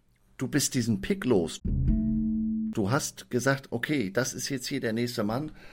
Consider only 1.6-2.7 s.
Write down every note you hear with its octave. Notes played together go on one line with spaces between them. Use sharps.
D#1 C2
A3 D#4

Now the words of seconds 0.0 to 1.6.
du bist diesen Pick los.